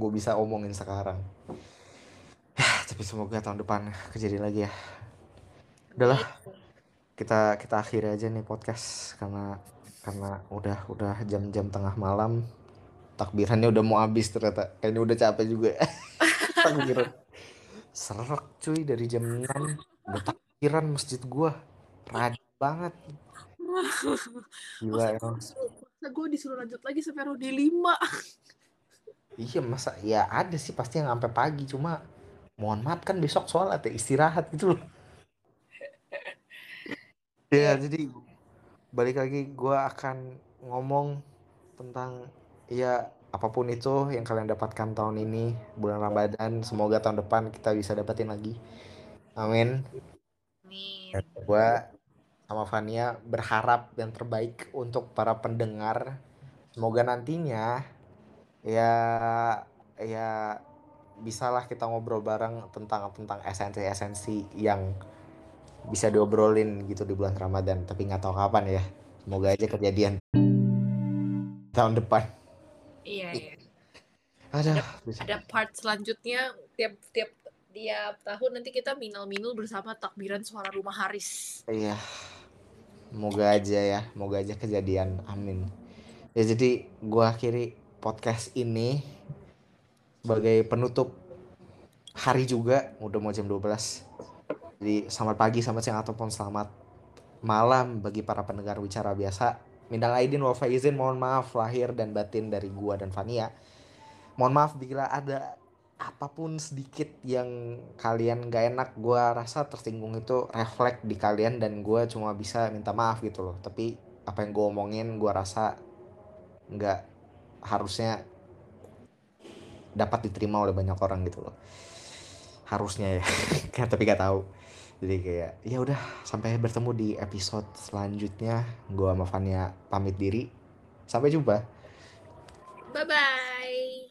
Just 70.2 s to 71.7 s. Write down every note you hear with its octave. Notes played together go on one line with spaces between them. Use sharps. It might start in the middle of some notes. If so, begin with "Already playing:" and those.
B2 G3 D4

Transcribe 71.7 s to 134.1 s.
tahun depan. Iya iya. Ada bisa. ada part selanjutnya tiap tiap tiap tahun nanti kita minal minul bersama takbiran suara rumah Haris. Iya. Semoga aja ya semoga aja kejadian amin. Ya jadi gua akhiri podcast ini sebagai penutup hari juga udah mau jam 12 jadi selamat pagi selamat siang ataupun selamat malam bagi para pendengar bicara biasa. Minal aidin wal faizin mohon maaf lahir dan batin dari gua dan Fania. Mohon maaf bila ada apa pun sedikit yang kalian gak enak gua rasa tersinggung itu refleks di kalian dan gua cuma bisa minta maaf gitu loh. Tapi apa yang gua omongin gua rasa nggak harusnya dapat diterima oleh banyak orang gitu loh. Harusnya ya tapi gak tahu jadi kayak ya udah sampai bertemu di episode selanjutnya. Gua sama Fania pamit diri. Sampai jumpa. Bye bye